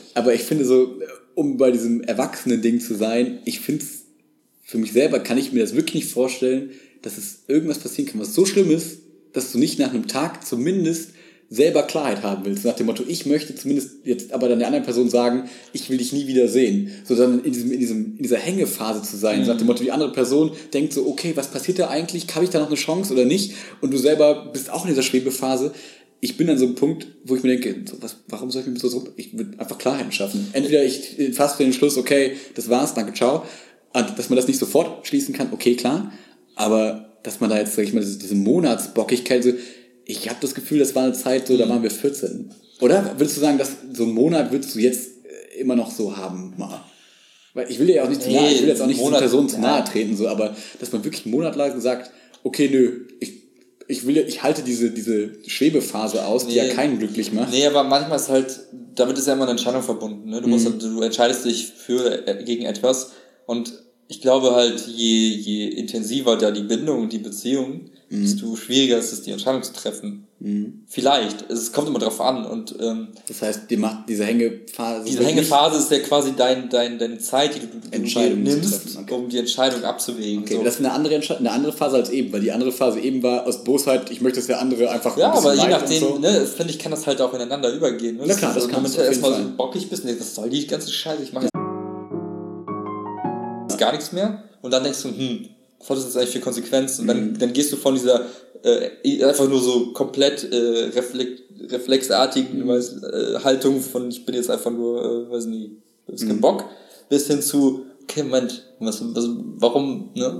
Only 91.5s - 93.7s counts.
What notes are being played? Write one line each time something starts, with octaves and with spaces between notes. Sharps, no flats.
G#2 F#3 C#6
G#2 F3
G#2 F#3 C#6
C6
A#5
F#5
A#2 F#3 G#5
G#5